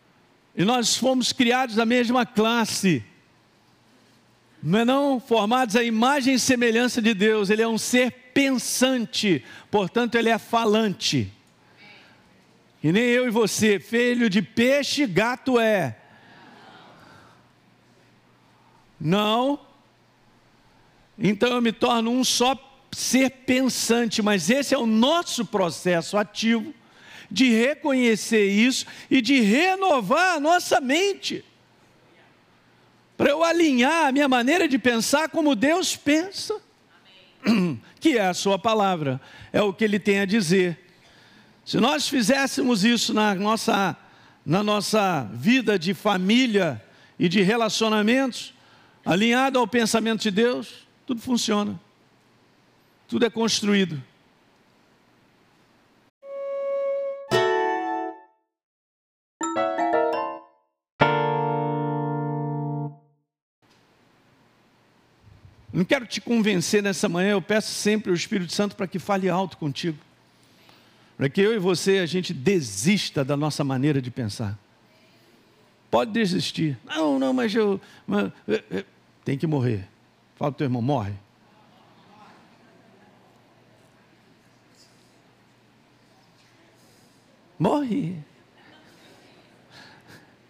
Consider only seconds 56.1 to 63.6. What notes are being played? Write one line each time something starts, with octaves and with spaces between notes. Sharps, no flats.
C#5
E4 F#4 A4 A5
E4 E6
C#5 E5 F#5
E4 F5 G#5
A#4 D#5 E5
C#5 A5 B5 C6
D3 A#3 D4 F4 A4 A#4